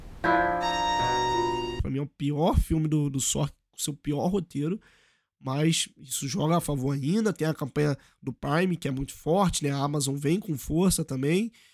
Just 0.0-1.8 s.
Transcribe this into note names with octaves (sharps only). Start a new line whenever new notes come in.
F3 D4 E4 F5 G6 G#6
A#5
B2
F4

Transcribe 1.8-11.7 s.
Para mim é o pior filme do, do Sorkin, o seu pior roteiro. Mas isso joga a favor ainda. Tem a campanha do Prime, que é muito forte, né? A Amazon vem com força também.